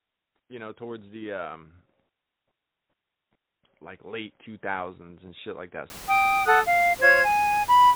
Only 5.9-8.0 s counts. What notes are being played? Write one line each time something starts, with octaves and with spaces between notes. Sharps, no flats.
G5 D#6
A4 F#5 D#6 F#6
F5
F4 C5 C#5 G#6
G#5
B5